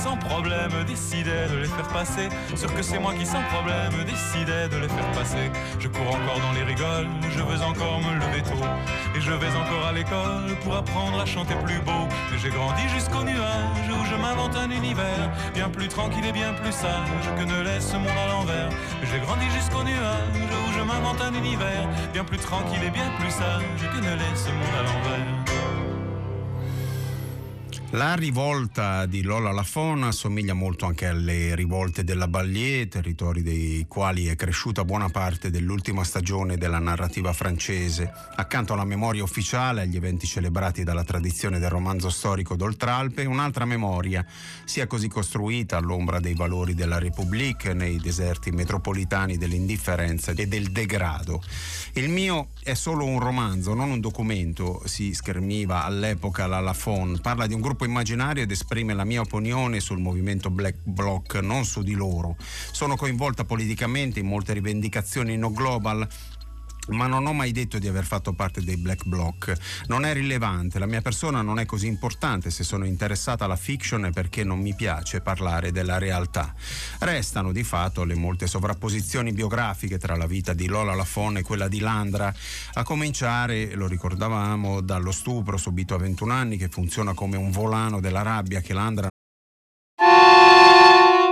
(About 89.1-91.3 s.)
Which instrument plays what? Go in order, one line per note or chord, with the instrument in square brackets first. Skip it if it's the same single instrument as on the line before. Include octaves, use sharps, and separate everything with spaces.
[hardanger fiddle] F4 F#4 [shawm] A5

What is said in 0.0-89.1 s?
sans problème décidais de les faire passer. Sûr que c'est moi qui sans problème décidais de les faire passer. Je cours dans les rigoles, je veux encore me lever tôt. Et je vais encore à l'école pour apprendre à chanter plus beau. Mais j'ai grandi jusqu'au nuage où je m'invente un univers bien plus tranquille et bien plus sage que ne laisse monde à l'envers. J'ai grandi jusqu'au nuage où je m'invente un univers bien plus tranquille et bien plus sage que ne laisse monde à l'envers. La rivolta di Lola Lafon assomiglia molto anche alle rivolte della Ballier, territori dei quali è cresciuta buona parte dell'ultima stagione della narrativa francese. Accanto alla memoria ufficiale, agli eventi celebrati dalla tradizione del romanzo storico d'Oltralpe, un'altra memoria, sia così costruita all'ombra dei valori della République nei deserti metropolitani dell'indifferenza e del degrado. Il mio è solo un romanzo, non un documento, si schermiva all'epoca la Lafon. Parla di un gruppo immaginario ed esprime la mia opinione sul movimento Black Bloc, non su di loro. Sono coinvolta politicamente in molte rivendicazioni no global ma non ho mai detto di aver fatto parte dei black bloc. Non è rilevante, la mia persona non è così importante se sono interessata alla fiction perché non mi piace parlare della realtà. Restano di fatto le molte sovrapposizioni biografiche tra la vita di Lola Lafon e quella di Landra, a cominciare, lo ricordavamo, dallo stupro subito a 21 anni che funziona come un volano della rabbia che Landra